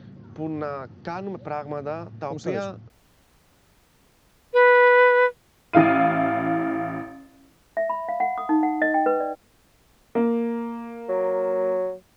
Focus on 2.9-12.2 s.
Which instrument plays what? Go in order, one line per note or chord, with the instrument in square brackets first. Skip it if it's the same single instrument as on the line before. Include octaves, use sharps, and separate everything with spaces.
[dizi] B4
[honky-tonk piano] A1 E4 F5 D#7
[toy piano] E5
B5
F5
F#5
D#6
D#4
F#5
D#5
G5
B4
D5
[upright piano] A#3
[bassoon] F#3